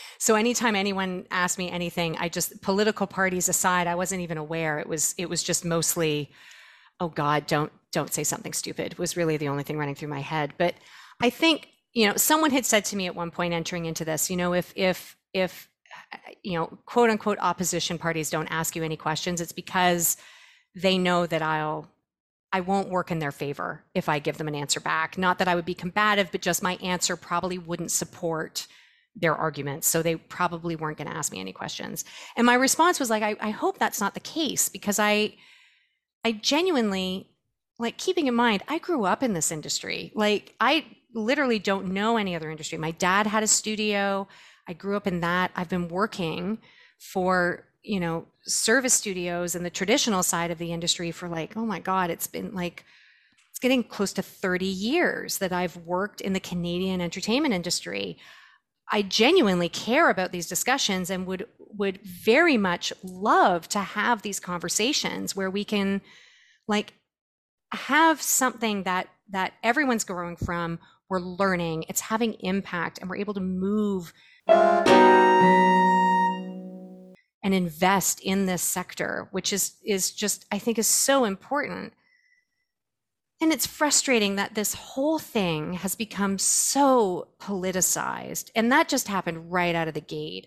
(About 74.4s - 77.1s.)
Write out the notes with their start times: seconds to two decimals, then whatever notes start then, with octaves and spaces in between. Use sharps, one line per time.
74.49 G3 G#3 F4 E5
74.86 G3 B3 D#4 F#4 G4 C#5 A#5 G6
75.40 F#3 B6